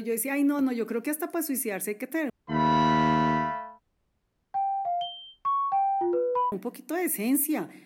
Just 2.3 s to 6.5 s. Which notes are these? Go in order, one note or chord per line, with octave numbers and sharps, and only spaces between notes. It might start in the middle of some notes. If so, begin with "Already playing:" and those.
D#2 A3 F5 B5
G5
F5
G7
C#6
G5
F4
B4
B5